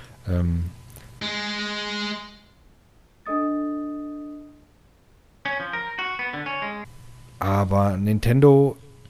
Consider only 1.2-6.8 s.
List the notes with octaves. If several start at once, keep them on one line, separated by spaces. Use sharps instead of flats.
G#3
D4 A4 D#5 D#6 A6
C#4
F3
A#4
F#4
B3
D3
C#4
G#3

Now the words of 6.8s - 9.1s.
aber Nintendo